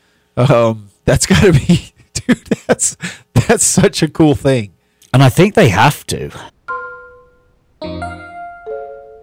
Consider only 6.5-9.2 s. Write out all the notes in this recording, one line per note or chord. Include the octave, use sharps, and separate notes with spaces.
B4 C6 F6
F2 F3 D#4
F5
A4 C#5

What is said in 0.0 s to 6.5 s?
Um, that's got to be, dude. That's that's such a cool thing. And I think they have to.